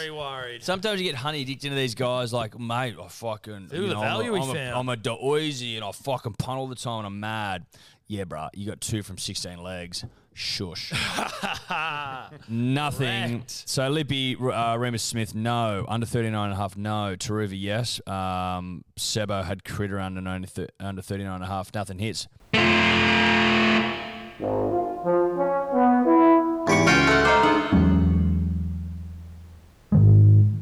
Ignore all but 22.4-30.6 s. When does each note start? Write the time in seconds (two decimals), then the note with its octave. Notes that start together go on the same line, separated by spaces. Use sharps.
22.54 A3 F4
24.39 G#1
24.70 F4
25.04 F3
25.37 C#4
25.72 B3
26.05 E4
26.67 E2 G#2 G4 C#6
26.87 C#2 C#4 F4 F#4 G5
27.07 A3 F#5
27.25 F4 C5 D#5 A#5 D6
27.43 D4 D#4 G#4 F#5
27.73 E2 F#3 G#3 C#4
29.92 G#2 D#3 G#3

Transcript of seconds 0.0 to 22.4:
Very worried. Sometimes you get honey dicked into these guys, like, mate, I fucking. Ooh, you the know, value I'm a, found. I'm a Doisy and I fucking punt all the time and I'm mad. Yeah, bruh, you got two from 16 legs. Shush. Nothing. Wrecked. So Lippy, uh, Reimis Smith, no. Under 39 and a half, no. Turuva, yes. Um, Sebo had Critter under, 90, th- under 39 and a half, nothing hits.